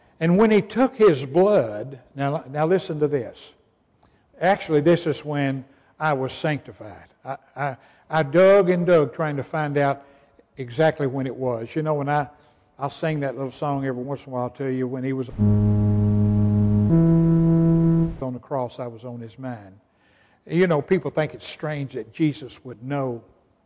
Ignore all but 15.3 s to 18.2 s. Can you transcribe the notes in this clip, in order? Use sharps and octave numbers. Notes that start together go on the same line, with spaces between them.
G#2
E3